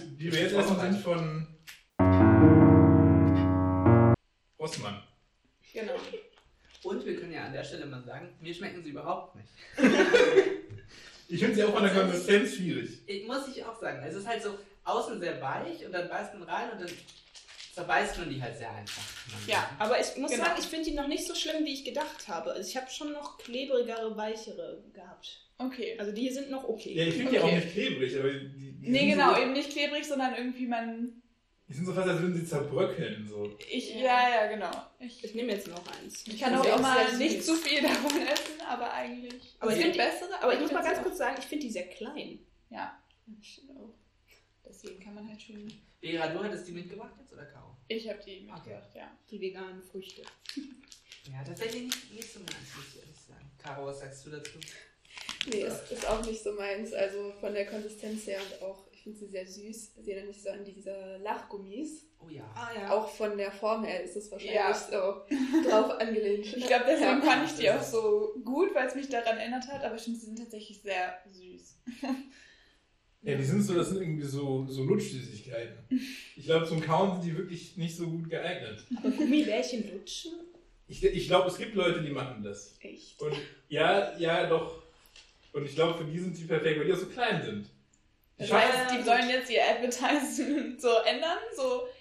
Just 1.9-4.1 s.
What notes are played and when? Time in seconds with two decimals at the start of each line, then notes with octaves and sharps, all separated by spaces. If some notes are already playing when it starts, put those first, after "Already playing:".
1.99 F#2
2.20 A2
2.41 D#3
2.61 F#2
3.86 A#2